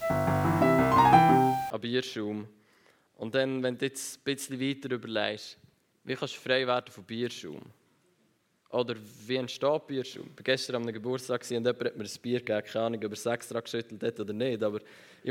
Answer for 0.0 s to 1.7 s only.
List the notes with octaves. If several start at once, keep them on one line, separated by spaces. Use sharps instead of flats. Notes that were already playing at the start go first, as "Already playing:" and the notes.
Already playing: E5
G1
G1
E3
C3 E5
C2
C6
C2 A#5
G#5
E3 G5
C3